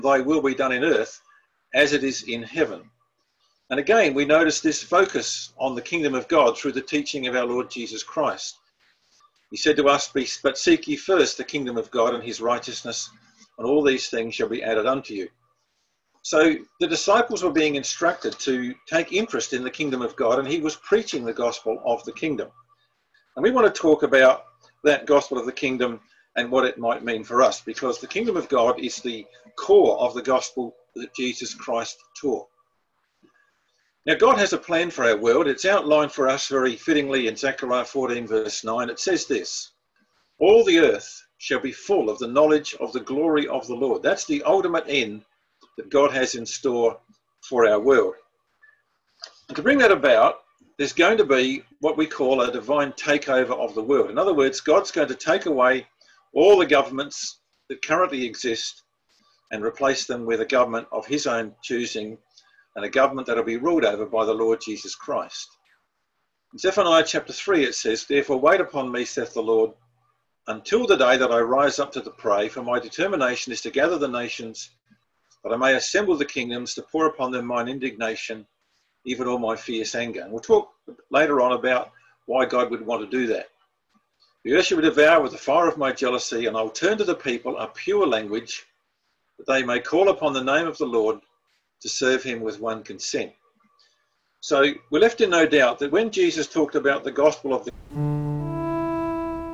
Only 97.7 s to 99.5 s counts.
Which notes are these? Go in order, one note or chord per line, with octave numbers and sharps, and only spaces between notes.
D3
E4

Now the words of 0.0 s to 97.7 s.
thy will be done in earth as it is in heaven. And again, we notice this focus on the kingdom of God through the teaching of our Lord Jesus Christ. He said to us, But seek ye first the kingdom of God and his righteousness, and all these things shall be added unto you. So the disciples were being instructed to take interest in the kingdom of God, and he was preaching the gospel of the kingdom. And we want to talk about that gospel of the kingdom and what it might mean for us, because the kingdom of God is the core of the gospel that Jesus Christ taught. Now, God has a plan for our world. It's outlined for us very fittingly in Zechariah 14, verse 9. It says this All the earth shall be full of the knowledge of the glory of the Lord. That's the ultimate end that God has in store for our world. And to bring that about, there's going to be what we call a divine takeover of the world. In other words, God's going to take away all the governments that currently exist and replace them with a government of his own choosing and a government that will be ruled over by the Lord Jesus Christ. In Zephaniah chapter 3, it says, Therefore wait upon me, saith the Lord, until the day that I rise up to the prey, for my determination is to gather the nations, that I may assemble the kingdoms, to pour upon them mine indignation, even all my fierce anger. And we'll talk later on about why God would want to do that. The earth shall be devoured with the fire of my jealousy, and I'll turn to the people a pure language, that they may call upon the name of the Lord to serve him with one consent. So we're left in no doubt that when Jesus talked about the gospel of the